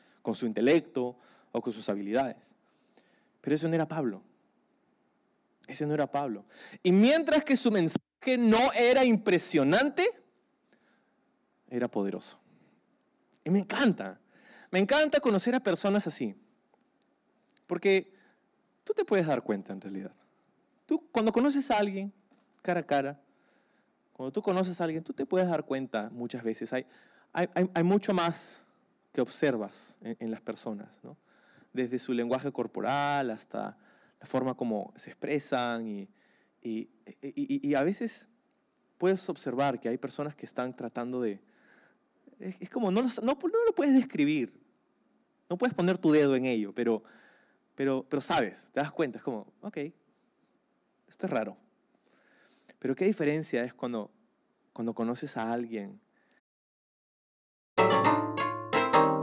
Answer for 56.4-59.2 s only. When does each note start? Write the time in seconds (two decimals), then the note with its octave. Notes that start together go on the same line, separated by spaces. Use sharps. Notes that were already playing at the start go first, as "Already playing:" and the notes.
57.78 A2 F#3 G3 E5
57.90 C3 C#4 D5
58.04 D4 D#4 F4
58.37 F4 C#5
58.73 C4 E4 A#4 C5
58.93 D#3 G3 C4 C#4 D#4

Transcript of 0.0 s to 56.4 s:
con su intelecto o con sus habilidades. Pero eso no era Pablo. Ese no era Pablo. Y mientras que su mensaje no era impresionante, era poderoso. Y me encanta. Me encanta conocer a personas así. Porque tú te puedes dar cuenta en realidad. Tú, cuando conoces a alguien cara a cara, cuando tú conoces a alguien, tú te puedes dar cuenta muchas veces. Hay, hay, hay mucho más que observas en, las personas, ¿no? desde su lenguaje corporal hasta la forma como se expresan y, y, y, a veces puedes observar que hay personas que están tratando de... Es, como, no, no, no, lo puedes describir, no puedes poner tu dedo en ello, pero pero, pero sabes, te das cuenta, es como, ok, esto es raro. Pero qué diferencia es cuando, cuando conoces a alguien